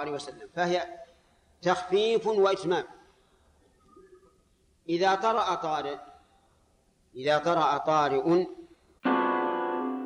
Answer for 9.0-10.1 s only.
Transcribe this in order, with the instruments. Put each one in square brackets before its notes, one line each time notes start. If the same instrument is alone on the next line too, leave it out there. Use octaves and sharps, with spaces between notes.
[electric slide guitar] C4 D4 F4 F#4 G#4 B4